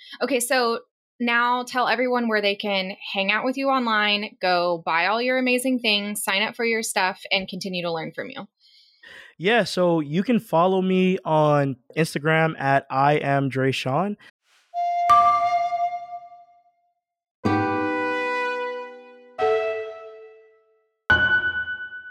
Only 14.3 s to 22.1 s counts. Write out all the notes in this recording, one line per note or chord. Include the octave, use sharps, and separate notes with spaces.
F5
D6
B3 D#4 G4 B4
A4 E5 F#5
F#6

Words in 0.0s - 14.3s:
Okay, so now tell everyone where they can hang out with you online, go buy all your amazing things, sign up for your stuff, and continue to learn from you. Yeah, so you can follow me on Instagram at I am Dresean.